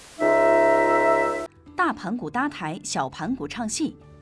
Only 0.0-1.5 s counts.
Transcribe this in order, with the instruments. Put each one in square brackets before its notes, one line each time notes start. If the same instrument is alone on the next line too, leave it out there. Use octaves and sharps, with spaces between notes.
[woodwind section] C#2 D#4 F4 E5